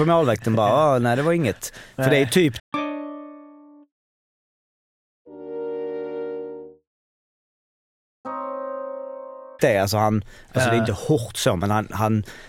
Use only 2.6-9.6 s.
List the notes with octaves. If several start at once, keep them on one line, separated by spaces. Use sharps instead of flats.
D4 C#5 D#5 D6
D#2 D4 F#4 A#4
C4 D#4 C#5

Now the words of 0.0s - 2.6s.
målvakten bara, ah, nej det var inget. För det är typ